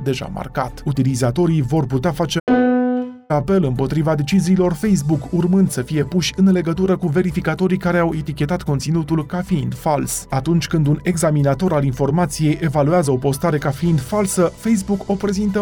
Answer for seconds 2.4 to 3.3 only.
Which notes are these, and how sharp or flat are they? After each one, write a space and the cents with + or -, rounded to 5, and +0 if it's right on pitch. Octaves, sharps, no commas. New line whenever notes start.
B3 +15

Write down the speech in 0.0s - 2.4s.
deja marcat. Utilizatorii vor putea face